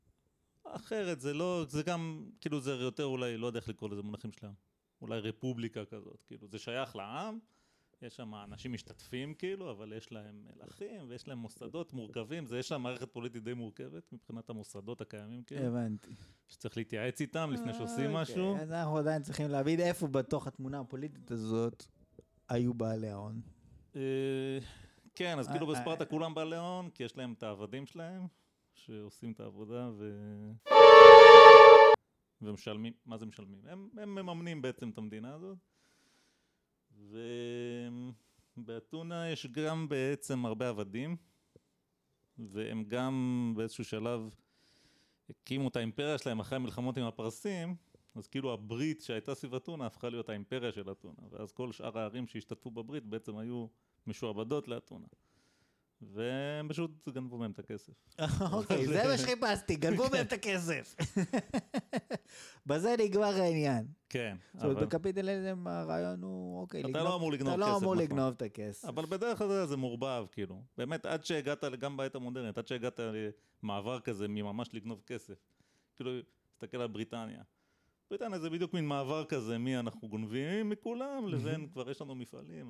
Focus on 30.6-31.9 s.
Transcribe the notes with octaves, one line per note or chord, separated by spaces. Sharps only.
A4 A#4 C#5 D5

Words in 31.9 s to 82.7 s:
ומשלמים, מה זה משלמים? הם, הם מממנים בעצם את המדינה הזאת. ובאתונה יש גם בעצם הרבה עבדים, והם גם באיזשהו שלב הקימו את האימפריה שלהם אחרי המלחמות עם הפרסים, אז כאילו הברית שהייתה סביב אתונה הפכה להיות האימפריה של אתונה, ואז כל שאר הערים שהשתתפו בברית בעצם היו משועבדות לאתונה. והם פשוט גנבו מהם את הכסף. אוקיי, זה מה שחיפשתי, גנבו מהם את הכסף. בזה נגמר העניין. כן, זאת אומרת, בקפיטליזם הרעיון הוא, אוקיי, אתה לגנוב- לא אמור לגנוב אתה לא כסף, אמור נכון. לגנוב את הכסף. אבל בדרך כלל זה מעורבב, כאילו. באמת, עד שהגעת, גם בעת המודרנית, עד שהגעת למעבר כזה מממש לגנוב כסף. כאילו, תסתכל על בריטניה. בריטניה זה בדיוק מין מעבר כזה, מי אנחנו גונבים מכולם, לבין כבר יש לנו מפעלים,